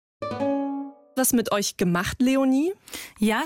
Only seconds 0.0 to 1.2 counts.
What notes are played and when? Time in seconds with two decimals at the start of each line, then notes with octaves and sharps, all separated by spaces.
0.22 D5
0.31 B3
0.40 C#4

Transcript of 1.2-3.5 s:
was mit euch gemacht, Leonie? Ja,